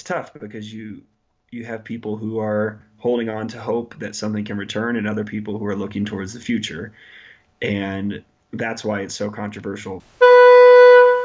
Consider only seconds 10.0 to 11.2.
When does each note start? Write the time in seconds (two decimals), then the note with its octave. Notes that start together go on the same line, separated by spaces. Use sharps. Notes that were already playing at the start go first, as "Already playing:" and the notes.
10.22 B4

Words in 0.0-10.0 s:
tough because you you have people who are holding on to hope that something can return, and other people who are looking towards the future. And that's why it's so controversial